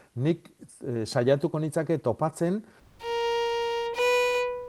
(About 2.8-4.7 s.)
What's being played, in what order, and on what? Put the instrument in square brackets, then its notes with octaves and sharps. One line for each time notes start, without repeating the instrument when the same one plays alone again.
[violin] A#4
B4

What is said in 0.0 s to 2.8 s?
nik e, saiatuko nitzake topatzen